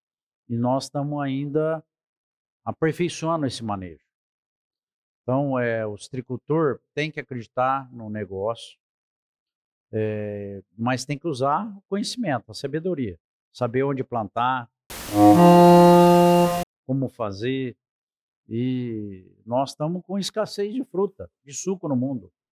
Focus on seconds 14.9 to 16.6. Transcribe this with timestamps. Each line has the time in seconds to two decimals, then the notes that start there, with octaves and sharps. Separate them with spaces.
15.09 G#2
15.33 F3